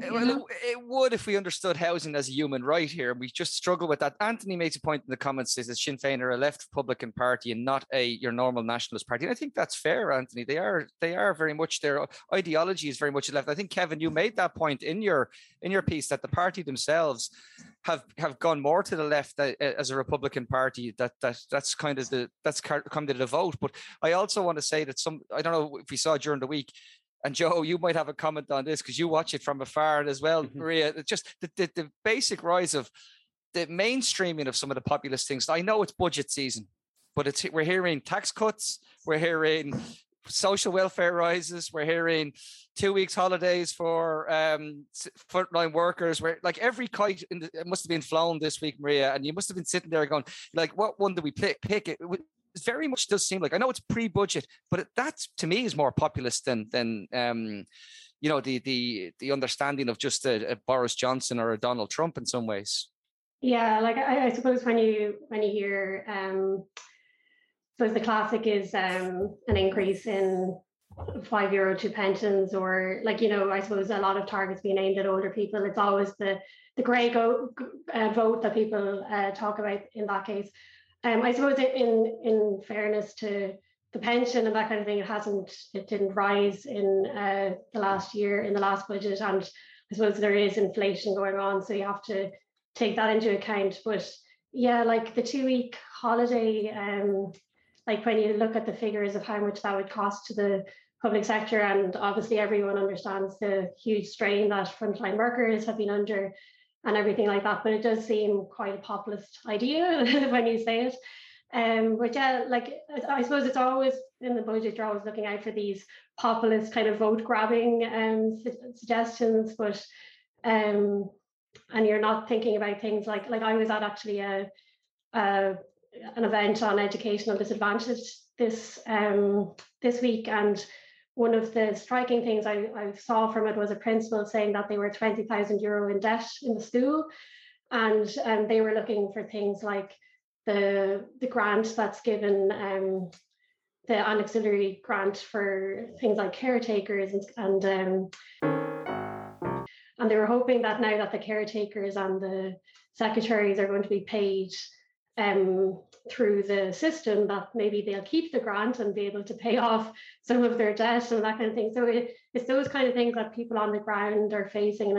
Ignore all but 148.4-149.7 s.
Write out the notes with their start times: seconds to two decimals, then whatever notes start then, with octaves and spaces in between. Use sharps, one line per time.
148.42 D#3 C4 C#4 A4
148.86 G#1 F#4 F#5
149.42 C2 F3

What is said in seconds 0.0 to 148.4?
Well, know? it, it would if we understood housing as a human right here. We just struggle with that. Anthony makes a point in the comments says that Sinn Féin are a left Republican party and not a your normal nationalist party. And I think that's fair, Anthony. They are they are very much their ideology is very much left. I think Kevin, you made that point in your in your piece that the party themselves have have gone more to the left uh, as a Republican party. That that that's kind of the that's come to the vote. But I also want to say that some I don't know if we saw during the week. And Joe, you might have a comment on this because you watch it from afar as well, Mhm. Maria. Just the, the, the basic rise of the mainstreaming of some of the populist things. I know it's budget season, but it's we're hearing tax cuts, we're hearing social welfare rises, we're hearing two weeks holidays for um frontline workers. Where like every kite the, must have been flown this week, Maria, and you must have been sitting there going, like, what one do we pick? Pick it. It very much does seem like I know it's pre-budget, but that to me is more populist than than um you know the the the understanding of just a, a Boris Johnson or a Donald Trump in some ways. Yeah, like I, I suppose when you when you hear, um, suppose the classic is um, an increase in five euro to pensions, or like you know, I suppose a lot of targets being aimed at older people. It's always the the grey go uh, vote that people uh, talk about in that case. Um, I suppose in in fairness to the pension and that kind of thing, it hasn't it didn't rise in uh, the last year in the last budget, and I suppose there is inflation going on, so you have to take that into account. But yeah, like the two week holiday, um, like when you look at the figures of how much that would cost to the public sector, and obviously everyone understands the huge strain that frontline workers have been under and everything like that. But it does seem quite a populist idea when you say it. Um, but yeah, like I suppose it's always in the budget, you're always looking out for these populist kind of vote grabbing um, su- suggestions, but um, and you're not thinking about things like like I was at actually a, a an event on educational disadvantage this um, this week, and one of the striking things I, I saw from it was a principal saying that they were twenty thousand euro in debt in the school, and um, they were looking for things like the the grant that's given um, the auxiliary grant for things like caretakers and and, um,